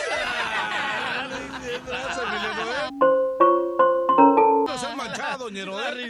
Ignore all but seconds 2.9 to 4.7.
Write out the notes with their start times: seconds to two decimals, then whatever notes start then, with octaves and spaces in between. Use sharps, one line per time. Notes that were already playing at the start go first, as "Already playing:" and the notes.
Already playing: C#4
3.01 C5 C6
3.40 F4 C5 C#5 C#6
3.79 C5 C6
4.09 C6
4.18 C#4 A4 A#4 C#5 A#5
4.37 A4 A5